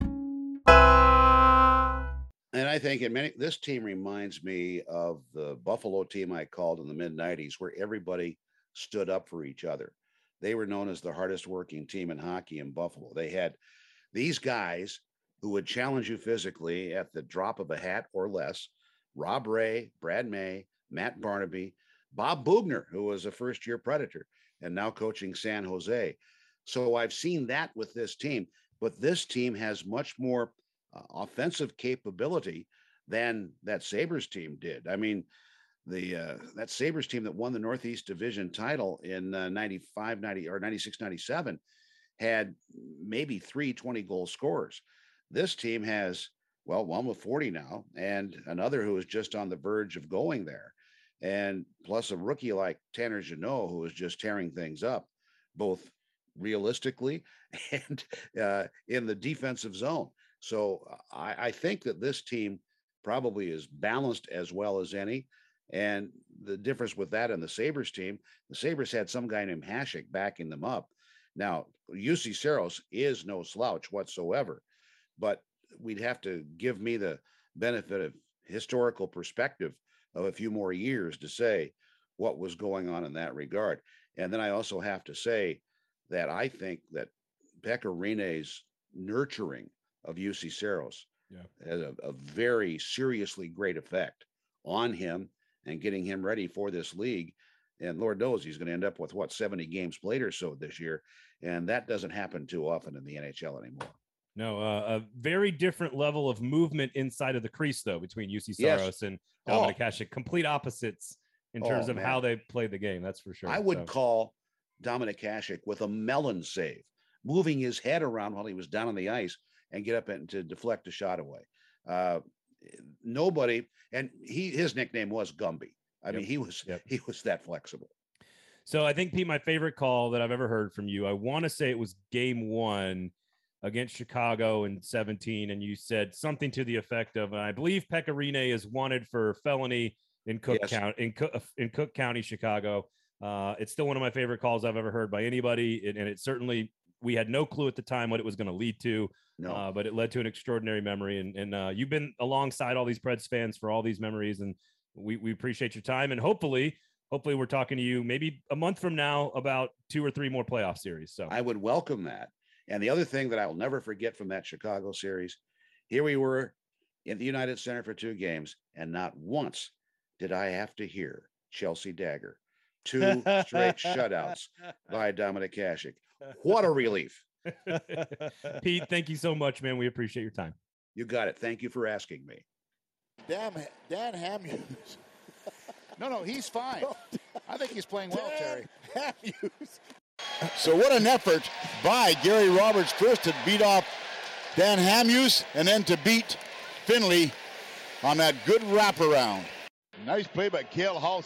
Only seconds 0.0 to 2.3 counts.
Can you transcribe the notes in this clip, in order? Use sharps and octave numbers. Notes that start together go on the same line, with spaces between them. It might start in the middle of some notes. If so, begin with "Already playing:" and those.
C#4 D#4
C2 C4 B4 E5 G#5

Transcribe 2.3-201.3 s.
And I think in many this team reminds me of the Buffalo team I called in the mid 90s, where everybody stood up for each other. They were known as the hardest working team in hockey in Buffalo. They had these guys who would challenge you physically at the drop of a hat or less. Rob Ray, Brad May, Matt Barnaby, Bob Boughner, who was a first year Predator and now coaching San Jose. So I've seen that with this team, but this team has much more uh, offensive capability than that Sabres team did. I mean, the uh, that Sabres team that won the Northeast Division title in uh, 95, 90 or 96, 97 had maybe three 20 goal scorers. This team has, well, one with 40 now and another who is just on the verge of going there. And plus a rookie like Tanner Jeannot, who is just tearing things up, both realistically and uh, in the defensive zone. So I, I think that this team probably is balanced as well as any. And the difference with that and the Sabres team, the Sabres had some guy named Hasek backing them up. Now, Juuse Saros is no slouch whatsoever, but we'd have to give me the benefit of historical perspective of a few more years to say what was going on in that regard. And then I also have to say that I think that Pekka Rinne's nurturing of Juuse Saros Yeah. has a, a very seriously great effect on him and getting him ready for this league. And Lord knows he's going to end up with what 70 games played or so this year. And that doesn't happen too often in the NHL anymore. No, uh, a very different level of movement inside of the crease, though, between Juuse Yes. Saros and Oh. Dominik Hasek. Complete opposites in Oh, terms of man. how they played the game. That's for sure. I would So, call Dominik Hasek with a melon save, moving his head around while he was down on the ice and get up and to deflect a shot away. Uh, nobody, and he his nickname was Gumby. I mean, he was Yep. he was that flexible. so I think Pete, my favorite call that I've ever heard from you. I want to say it was Game One against Chicago in 17, and you said something to the effect of, "I believe Pekka Rinne is wanted for felony in Cook Yes. County in Cook in Cook County, Chicago." Uh, it's still one of my favorite calls I've ever heard by anybody, and, and it certainly we had no clue at the time what it was going to lead to. No, uh, but it led to an extraordinary memory. And, and uh, you've been alongside all these Preds fans for all these memories, and we, we appreciate your time. And hopefully, hopefully, we're talking to you maybe a month from now about two or three more playoff series. So I would welcome that. And the other thing that I will never forget from that Chicago series, here we were in the United Center for two games, and not once did I have to hear Chelsea Dagger two straight shutouts by Dominik Hasek. What a relief. Pete, thank you so much, man. We appreciate your time. You got it. Thank you for asking me. Damn, Dan Hamhuis. No, no, he's fine. I think he's playing well, Terry. Hamhuis. So what an effort by Gary Roberts first to beat off Dan Hamhuis and then to beat Finley on that good wraparound. Nice play by Cale Hulse.